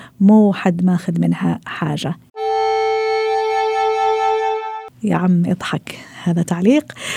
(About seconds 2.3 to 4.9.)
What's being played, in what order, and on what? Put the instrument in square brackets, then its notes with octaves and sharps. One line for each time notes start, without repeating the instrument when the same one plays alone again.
[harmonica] A4 G5